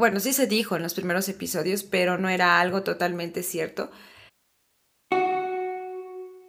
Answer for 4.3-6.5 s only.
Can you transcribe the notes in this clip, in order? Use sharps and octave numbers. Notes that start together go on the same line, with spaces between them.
F#4